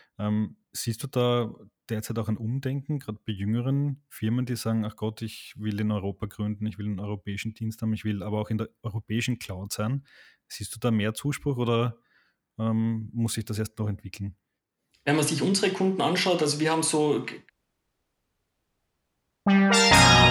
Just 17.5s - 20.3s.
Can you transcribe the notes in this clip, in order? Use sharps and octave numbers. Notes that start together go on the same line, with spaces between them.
G3
A#4 F5 A5
A#1 F#2 B2 D#5 G#5 A#5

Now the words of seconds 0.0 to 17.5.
Ähm, siehst du da derzeit auch ein Umdenken, gerade bei jüngeren Firmen, die sagen, ach Gott, ich will in Europa gründen, ich will einen europäischen Dienst haben, ich will aber auch in der europäischen Cloud sein. Siehst du da mehr Zuspruch oder ähm, muss sich das erst noch entwickeln? Wenn man sich unsere Kunden anschaut, also wir haben so